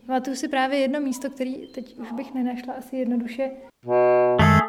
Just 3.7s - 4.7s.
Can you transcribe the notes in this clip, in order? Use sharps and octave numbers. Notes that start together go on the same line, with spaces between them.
B2
F#2 D#3 G#3 A3 G#4 A4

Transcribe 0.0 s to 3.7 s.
Pamatuju si právě jedno místo, který teď už bych nenašla asi jednoduše